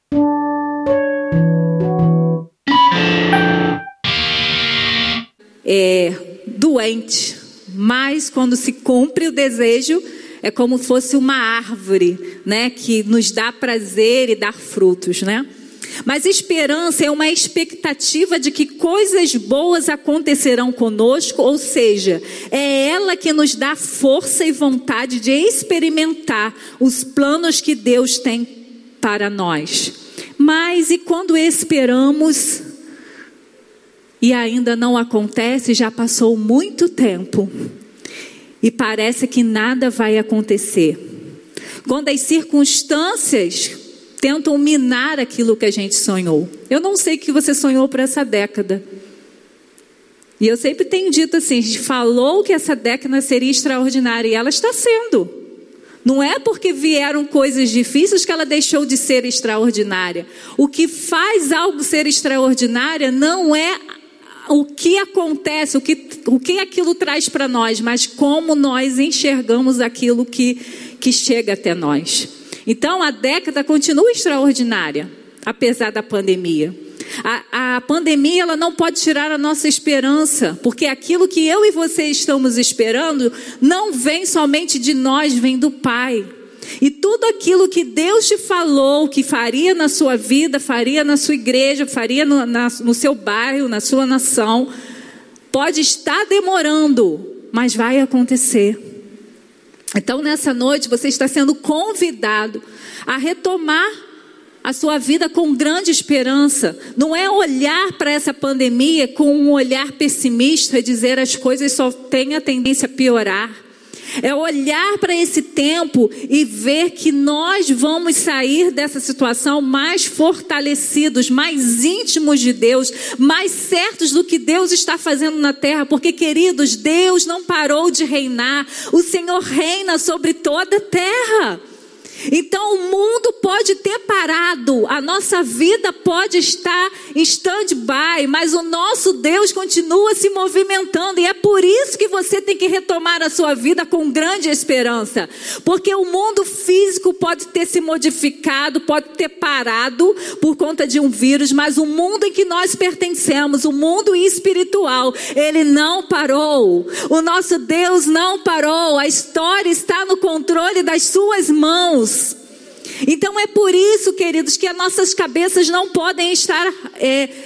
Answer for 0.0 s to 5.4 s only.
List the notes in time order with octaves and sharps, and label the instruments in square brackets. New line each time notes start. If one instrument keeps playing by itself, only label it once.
[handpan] D4
C#5
E3
F#4
E3
[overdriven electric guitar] C#4 B5
D3 F3
[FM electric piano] G5
[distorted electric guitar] A#3 G4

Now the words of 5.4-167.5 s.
é, doente. Mas quando se cumpre o desejo, é como fosse uma árvore, né, que nos dá prazer e dá frutos, né? Mas esperança é uma expectativa de que coisas boas acontecerão conosco, ou seja, é ela que nos dá força e vontade de experimentar os planos que Deus tem para nós. Mas e quando esperamos e ainda não acontece, já passou muito tempo e parece que nada vai acontecer? Quando as circunstâncias tentam minar aquilo que a gente sonhou. Eu não sei o que você sonhou para essa década. E eu sempre tenho dito assim: a gente falou que essa década seria extraordinária e ela está sendo. Não é porque vieram coisas difíceis que ela deixou de ser extraordinária. O que faz algo ser extraordinária não é o que acontece, o que, o que aquilo traz para nós, mas como nós enxergamos aquilo que, que chega até nós. Então a década continua extraordinária, apesar da pandemia. A, a, pandemia ela não pode tirar a nossa esperança, porque aquilo que eu e você estamos esperando não vem somente de nós, vem do Pai. E tudo aquilo que Deus te falou que faria na sua vida, faria na sua igreja, faria no, na, no seu bairro, na sua nação, pode estar demorando, mas vai acontecer. Então, nessa noite, você está sendo convidado a retomar a sua vida com grande esperança. Não é olhar para essa pandemia com um olhar pessimista e dizer as coisas só têm a tendência a piorar. É olhar para esse tempo e ver que nós vamos sair dessa situação mais fortalecidos, mais íntimos de Deus, mais certos do que Deus está fazendo na terra, porque, queridos, Deus não parou de reinar, o Senhor reina sobre toda a terra. Então o mundo pode ter parado, a nossa vida pode estar em stand-by, mas o nosso Deus continua se movimentando e é por isso que você tem que retomar a sua vida com grande esperança, porque o mundo físico pode ter se modificado, pode ter parado por conta de um vírus, mas o mundo em que nós pertencemos, o mundo espiritual, ele não parou. O nosso Deus não parou, a história está no controle das suas mãos. Então é por isso, queridos, que as nossas cabeças não podem estar, é,